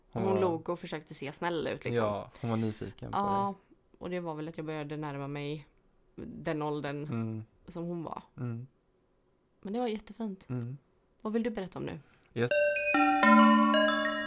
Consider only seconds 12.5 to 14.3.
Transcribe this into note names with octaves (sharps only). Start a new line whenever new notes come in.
D5
D#7
D4
A3
C#6
D#5
E6
A#6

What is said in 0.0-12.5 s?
Hon Hon, var- log och försökte se snäll ut liksom. Ja, hon var nyfiken på Ja, och det var väl att jag började närma mig den åldern dig. Mm, som hon var. mm, Men det var jättefint. mm. Vad vill du berätta om nu? Jag